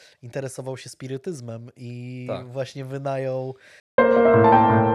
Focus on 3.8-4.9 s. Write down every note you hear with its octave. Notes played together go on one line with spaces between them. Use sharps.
A#3 C5
A#3
E5
A2
A5
A#3 G5
A2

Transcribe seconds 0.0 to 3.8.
interesował się spirytyzmem i tak. właśnie wynajął,